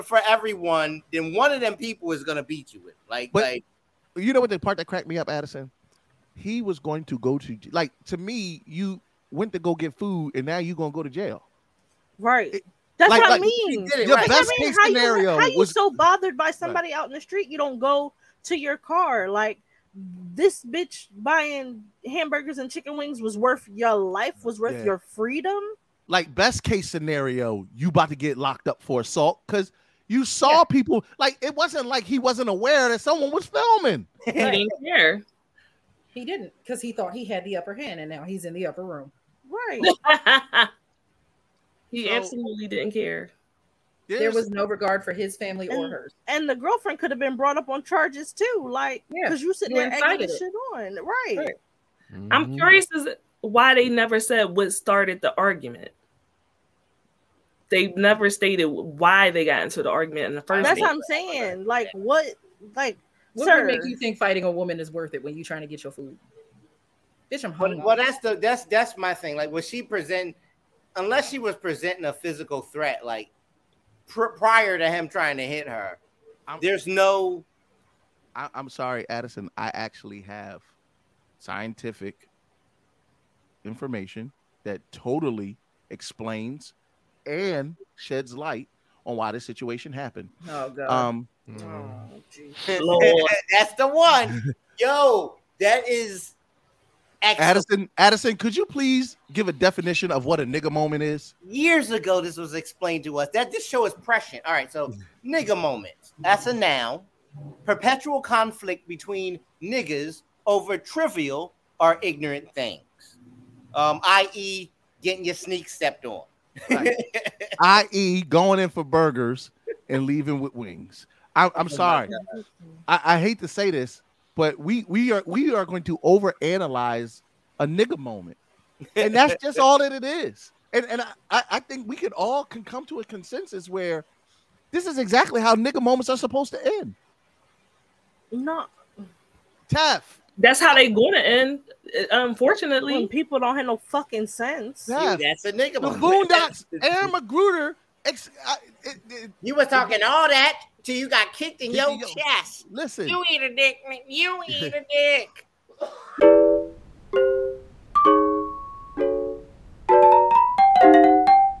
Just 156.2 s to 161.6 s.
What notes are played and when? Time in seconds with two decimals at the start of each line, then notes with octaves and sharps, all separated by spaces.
156.21 E4 G#4 B4 D5
157.13 G4 C5
157.95 D6
158.05 D#4 G#4 C#5 C#6
158.97 D4 F#4 A4 C#5
159.89 F#4 B4 D5 A5
160.03 A5
160.12 A#5
160.31 A#5
160.35 B5
160.58 G5
160.76 F#5
160.81 D#4 G4 C5 F5
160.94 F5
161.04 F#5
161.27 G5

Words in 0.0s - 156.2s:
for everyone, then one of them people is gonna beat you with. Like, But- like You know what the part that cracked me up, Addison? He was going to go to like to me. You went to go get food, and now you're gonna go to jail. Right. That's like- what like, I mean. it Your right. Like, I best mean, case how you- scenario how you was so bothered by somebody out in the street? You don't go to your car. Like this bitch buying hamburgers and chicken wings was worth your life, was worth Yeah. your freedom. like best case scenario. You about to get locked up for assault because you saw people. Like it wasn't like he wasn't aware that someone was filming. He didn't care. He didn't because he thought he had the upper hand, and now he's in the upper room. Right. he So- absolutely didn't care. There was no regard for his family or And- hers. And the girlfriend could have been brought up on charges too, like Yeah, because you sitting you there egging incited this it. shit on, right? Right. I'm Mhm. curious as why they never said what started the argument. They never stated why they got into the argument in the first That's place. what I'm saying. Like what? Like What sir, would make you think fighting a woman is worth it when you're trying to get your food? Bitch, I'm But hungry. well, that's the that's that's my thing. Like, was she present? Unless she was presenting a physical threat, like pr- prior to him trying to hit her, I'm- there's no. I, I'm sorry, Addison. I actually have scientific information that totally explains and sheds light on why this situation happened. oh god. Um, Lord. that's the one. Yo, that is. Excellent. Addison, Addison, could you please give a definition of what a nigga moment is? Years ago, this was explained to us. That this show is prescient. All right, so nigga moment. That's a noun. Perpetual conflict between niggas over trivial or ignorant things. Um, i.e., getting your sneak stepped on. i.e., going in for burgers and leaving with wings. I, I'm sorry. I, I hate to say this, but we we are we are going to overanalyze a nigga moment, and that's just all that it is. And and I, I I think we can all can come to a consensus where this is exactly how nigga moments are supposed to end. no. Taff, That's how they going to end. uh, When Unfortunately, people don't have no fucking sense. Taff, That's a nigga the. Boondocks, Aaron McGruder. Ex, I, it, it, You was talking all that till you got kicked in your your- chest. listen, You eat a dick. You eat a dick.